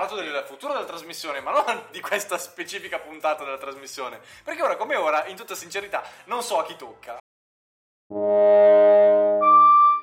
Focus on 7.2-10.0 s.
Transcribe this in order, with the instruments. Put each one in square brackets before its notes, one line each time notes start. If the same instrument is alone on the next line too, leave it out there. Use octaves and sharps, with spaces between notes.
[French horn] G#2
[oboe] D6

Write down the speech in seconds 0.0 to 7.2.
parlato del futuro della trasmissione, ma non di questa specifica puntata della trasmissione. Perché ora come ora, in tutta sincerità, non so a chi tocca.